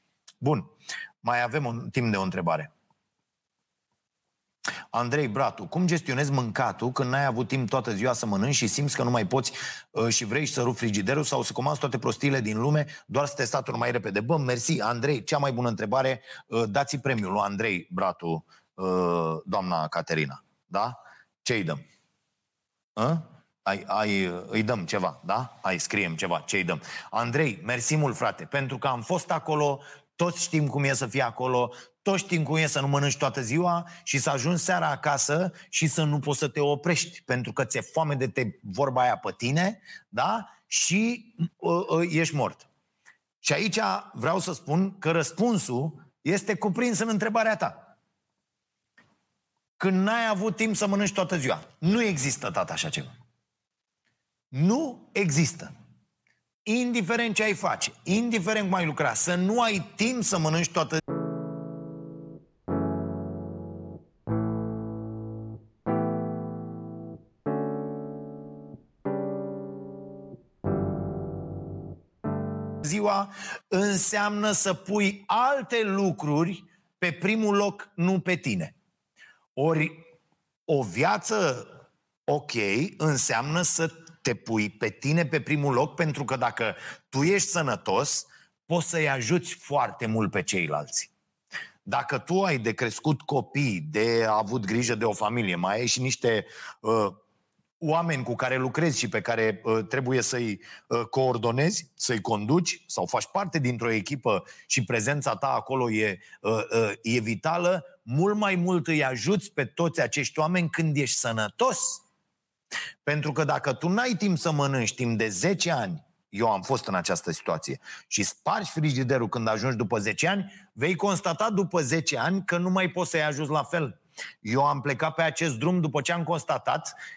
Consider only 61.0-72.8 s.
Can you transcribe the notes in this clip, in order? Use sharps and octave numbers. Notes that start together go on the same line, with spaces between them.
C#3 E3 A3
F#2 C#3 E3 A3 C#4
A1 A2 E3
A2 E3 B3 E4 G4
D3 A3 C#4 F#4
C#3 G3 D4 G4 B4
G1 F#2 E3 G3
G2 D3 A3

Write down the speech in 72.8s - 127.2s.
ziua, înseamnă să pui alte lucruri pe primul loc, nu pe tine. Ori o viață ok înseamnă să te pui pe tine pe primul loc, pentru că dacă tu ești sănătos, poți să-i ajuți foarte mult pe ceilalți. Dacă tu ai de crescut copii, de avut grijă de o familie, mai ai și niște uh, oameni cu care lucrezi și pe care uh, trebuie să-i uh, coordonezi, să-i conduci sau faci parte dintr-o echipă și prezența ta acolo e, uh, uh, e vitală, mult mai mult îi ajuți pe toți acești oameni când ești sănătos. Pentru că dacă tu n-ai timp să mănânci timp de 10 ani, eu am fost în această situație, și spargi frigiderul când ajungi după 10 ani, vei constata după 10 ani că nu mai poți să-i ajuns la fel. Eu am plecat pe acest drum după ce am constatat